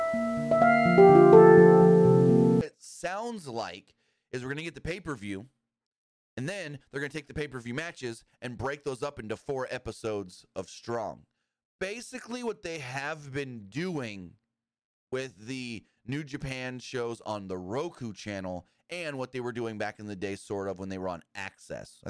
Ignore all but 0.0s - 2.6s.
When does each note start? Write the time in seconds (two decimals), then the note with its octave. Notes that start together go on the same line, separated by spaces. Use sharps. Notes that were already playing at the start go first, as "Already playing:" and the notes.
Already playing: E5
0.14 A#3
0.37 D3
0.51 E5
0.61 A#3 F5
0.86 F3
0.98 G4
1.09 D3
1.15 F4
1.33 F3 A4
1.57 F3
1.81 F3
2.05 C3
2.29 A#3